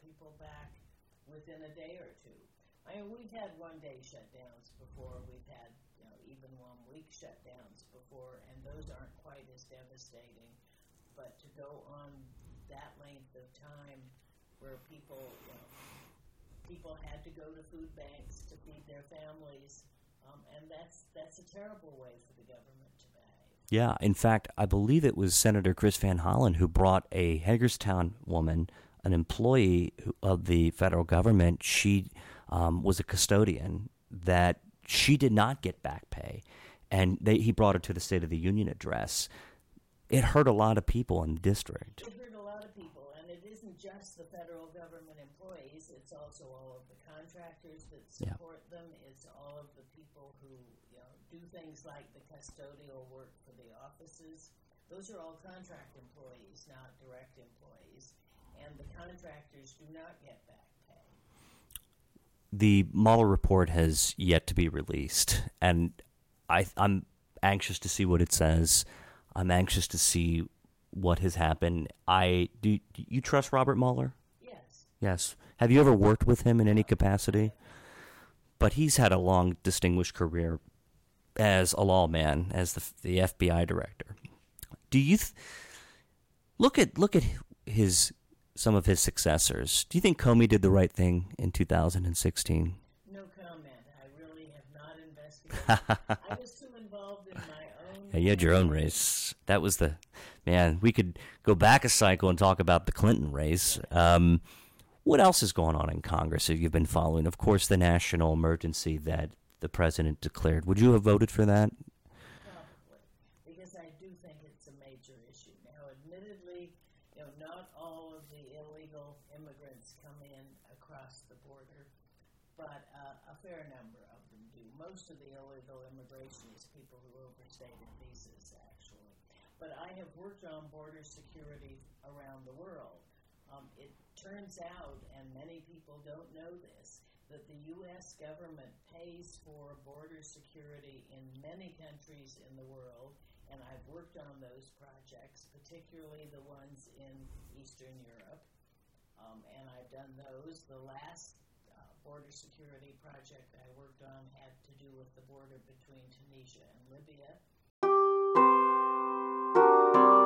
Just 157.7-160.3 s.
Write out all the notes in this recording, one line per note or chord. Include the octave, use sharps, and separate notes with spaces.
G4
C4 B4 C5
D4 F#4 G4 A#4
G3 C4 C#5 D5